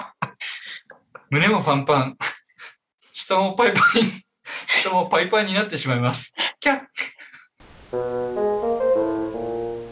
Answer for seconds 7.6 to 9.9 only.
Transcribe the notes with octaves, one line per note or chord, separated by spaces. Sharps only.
B2
G#3
A#3
C5
A2
A#2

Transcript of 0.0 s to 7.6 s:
胸もパンパン、下もパイパンに、下もパイパンになってしまいます。キャッ